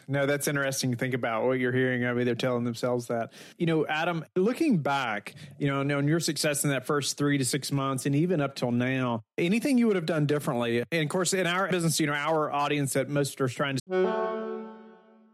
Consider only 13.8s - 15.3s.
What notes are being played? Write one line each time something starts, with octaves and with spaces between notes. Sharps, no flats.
F#3
A3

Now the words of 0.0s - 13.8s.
No, that's interesting to think about what you're hearing. I mean, they're telling themselves that. You know, Adam, looking back, you know, knowing your success in that first three to six months and even up till now, anything you would have done differently? And of course, in our business, you know, our audience that most are trying to